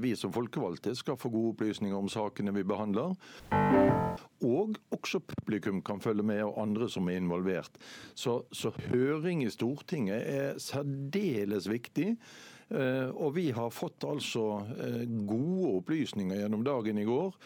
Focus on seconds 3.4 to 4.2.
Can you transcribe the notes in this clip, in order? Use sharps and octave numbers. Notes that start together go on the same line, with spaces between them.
G1
G2 G3 C4
F1